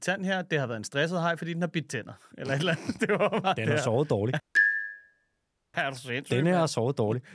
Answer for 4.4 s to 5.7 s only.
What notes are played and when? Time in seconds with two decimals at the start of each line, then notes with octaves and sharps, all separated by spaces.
4.55 G#6 A6